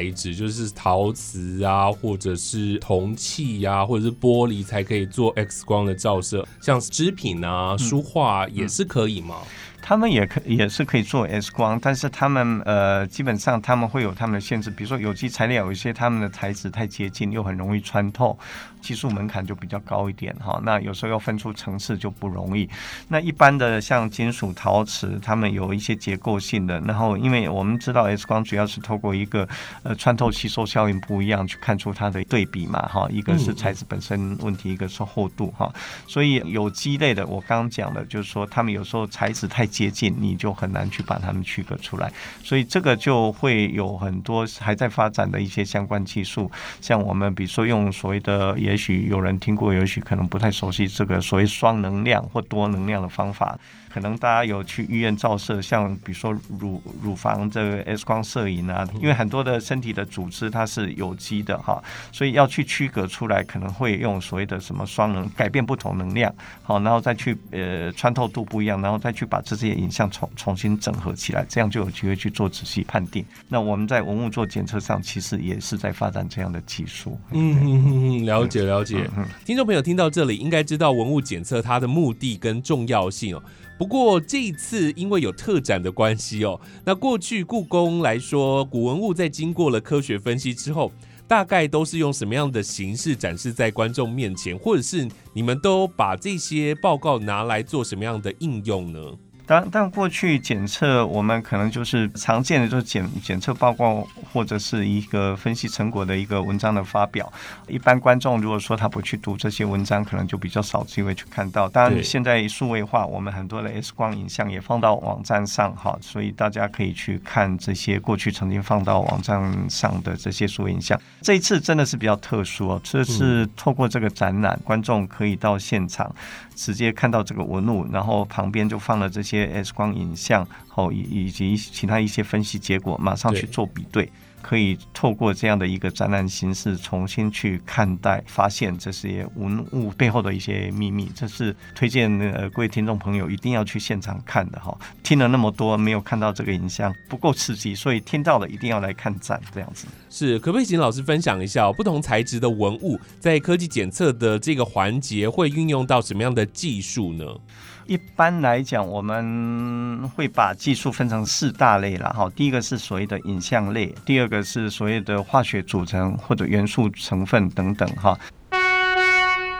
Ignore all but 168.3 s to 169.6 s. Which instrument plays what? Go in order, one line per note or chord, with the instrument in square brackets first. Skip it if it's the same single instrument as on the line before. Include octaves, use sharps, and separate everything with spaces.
[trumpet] F#4
F#4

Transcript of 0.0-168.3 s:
材质就是陶瓷啊，或者是铜器呀，或者是玻璃才可以做 X 光的照射。像织品啊、书画也是可以吗？他们也可也是可以做 X 光，但是他们呃基本上他们会有他们的限制，比如说有机材料有一些他们的材质太接近，又很容易穿透。技术门槛就比较高一点哈，那有时候要分出层次就不容易。那一般的像金属、陶瓷，它们有一些结构性的，然后因为我们知道 X 光主要是透过一个 呃穿透吸收效应不一样去看出它的对比嘛哈，一个是材质本身问题，一个是厚度哈。所以有机类的，我刚刚讲的就是说，他们有时候材质太接近，你就很难去把它们区隔出来。所以这个就会有很多还在发展的一些相关技术，像我们比如说用所谓的也。许有人听过，也许可能不太熟悉这个所谓双能量或多能量的方法。可能大家有去医院照射，像比如说乳乳房这个 X 光摄影啊，因为很多的身体的组织它是有机的哈，所以要去区隔出来，可能会用所谓的什么双能改变不同能量，好，然后再去呃穿透度不一样，然后再去把这些影像重重新整合起来，这样就有机会去做仔细判定。那我们在文物做检测上，其实也是在发展这样的技术。嗯嗯嗯，了解了解。嗯听众朋友听到这里，应该知道文物检测它的目的跟重要性哦。不过这一次因为有特展的关系哦，那过去故宫来说，古文物在经过了科学分析之后，大概都是用什么样的形式展示在观众面前，或者是你们都把这些报告拿来做什么样的应用呢？当但过去检测，我们可能就是常见的，就是检检测报告或者是一个分析成果的一个文章的发表。一般观众如果说他不去读这些文章，可能就比较少机会去看到。当然，现在数位化，我们很多的 X 光影像也放到网站上，哈，所以大家可以去看这些过去曾经放到网站上的这些数位影像。这一次真的是比较特殊哦，这次透过这个展览，观众可以到现场。直接看到这个纹路，然后旁边就放了这些 X 光影像，后以以及其他一些分析结果，马上去做比对。可以透过这样的一个展览形式，重新去看待、发现这些文物背后的一些秘密。这是推荐呃各位听众朋友一定要去现场看的哈。听了那么多，没有看到这个影像不够刺激，所以听到了一定要来看展这样子。是，可不可以请老师分享一下、不同材质的文物在科技检测的这个环节会运用到什么样的技术呢？一般来讲，我们会把技术分成四大类了哈。第一个是所谓的影像类，第二个是所谓的化学组成或者元素成分等等哈。